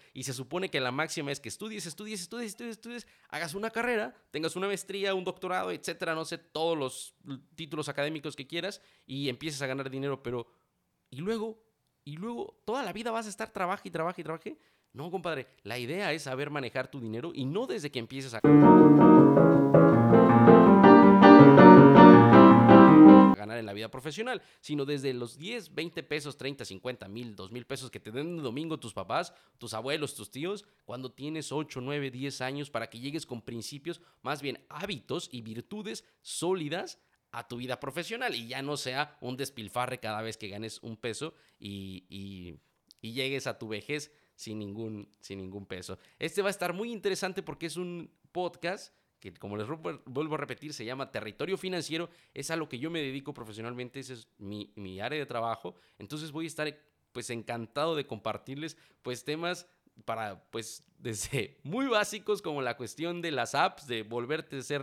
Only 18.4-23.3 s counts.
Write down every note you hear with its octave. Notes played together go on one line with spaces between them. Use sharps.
D3
F#3 A#3 D#4
D3
F#3 A#3 D#4
C#3
E3 G#3 C#4
C#3
E3 G#3 C#4
A#2
F3 A3 C4
A#2
F3 A3 C4
G3
A#3 D4 G4
G3
A#3 D4 G4
C#3
F#3 A#3 D4
C#3
F#3 A#3 D4
A#2
G3 C4 E4 G4
A#2
G3 C4 E4 G4
D#3
G3 C4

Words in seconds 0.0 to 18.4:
Y se supone que la máxima es que estudies, estudies, estudies, estudies, estudies, hagas una carrera, tengas una maestría, un doctorado, etcétera, no sé, todos los títulos académicos que quieras y empieces a ganar dinero, pero ¿y luego? ¿Y luego toda la vida vas a estar trabaje y trabaje y? No, compadre, la idea es saber manejar tu dinero y no desde que empieces a